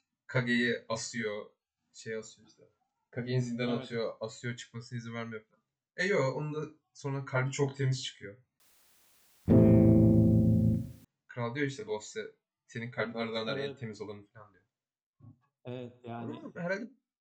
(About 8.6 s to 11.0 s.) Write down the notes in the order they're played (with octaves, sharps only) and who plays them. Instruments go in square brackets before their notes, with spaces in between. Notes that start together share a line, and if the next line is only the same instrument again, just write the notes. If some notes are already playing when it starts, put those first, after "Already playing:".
[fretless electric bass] A#1 E2 A2 C3